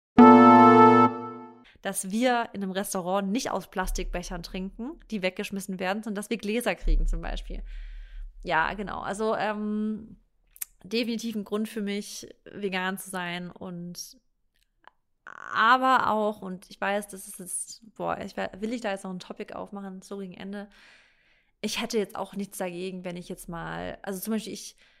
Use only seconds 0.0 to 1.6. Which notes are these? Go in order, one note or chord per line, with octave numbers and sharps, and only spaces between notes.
A#2 B3 A4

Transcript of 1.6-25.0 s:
dass wir in einem Restaurant nicht aus Plastikbechern trinken, die weggeschmissen werden, sondern dass wir Gläser kriegen zum Beispiel. Ja, genau. Also ähm, definitiv ein Grund für mich, vegan zu sein und aber auch, und ich weiß, das ist jetzt, boah, ich will ich da jetzt noch ein Topic aufmachen, so gegen Ende. Ich hätte jetzt auch nichts dagegen, wenn ich jetzt mal, also zum Beispiel ich,